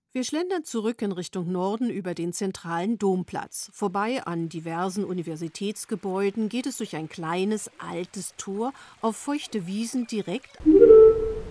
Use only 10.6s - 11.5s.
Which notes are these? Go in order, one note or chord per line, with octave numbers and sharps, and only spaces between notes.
D#4
G4
A#4
A4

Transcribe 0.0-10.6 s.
Wir schlendern zurück in Richtung Norden über den zentralen Domplatz. Vorbei an diversen Universitätsgebäuden geht es durch ein kleines, altes Tor auf feuchte Wiesen direkt